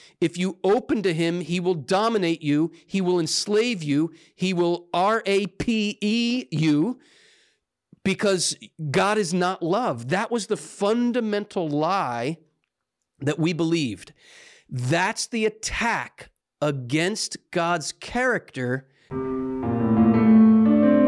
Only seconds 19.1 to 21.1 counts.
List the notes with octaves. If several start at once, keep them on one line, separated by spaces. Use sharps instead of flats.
C3
A#2
A2
A#2
A3
D4
C4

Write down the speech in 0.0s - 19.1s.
If you open to him, he will dominate you, he will enslave you, he will R A P E you because God is not love. That was the fundamental lie that we believed. That's the attack against God's character